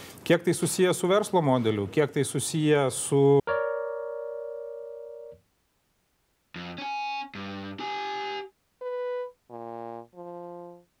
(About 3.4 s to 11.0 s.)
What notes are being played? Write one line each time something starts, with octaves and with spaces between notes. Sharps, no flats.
A#4 C#5 D5
F2
C#4 G#5
G2
G4 G#5
B4
A#2
F3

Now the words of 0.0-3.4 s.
Kiek tai susiję su verslo modeliu, kiek tai susiję su